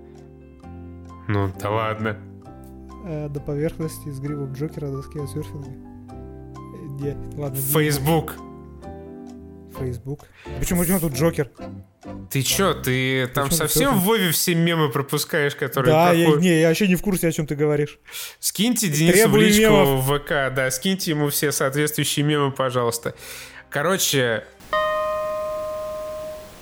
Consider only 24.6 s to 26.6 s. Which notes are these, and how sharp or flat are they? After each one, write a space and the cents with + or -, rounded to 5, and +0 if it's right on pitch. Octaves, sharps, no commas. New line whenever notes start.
D#5 -10 C6 +0